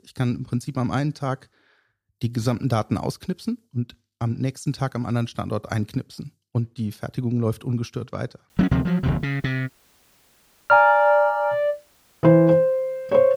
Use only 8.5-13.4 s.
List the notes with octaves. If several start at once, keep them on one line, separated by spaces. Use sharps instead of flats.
F#3 B3 C#4
D2 C3 F3 C4
F3 F#3
F#1 D#2 C3
C#3
C3
D5 G#5 A#5 F6
E3 C5
C5
C5 C#5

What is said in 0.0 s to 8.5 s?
Ich kann im Prinzip am einen Tag die gesamten Daten ausknipsen und am nächsten Tag am anderen Standort einknipsen. Und die Fertigung läuft ungestört weiter.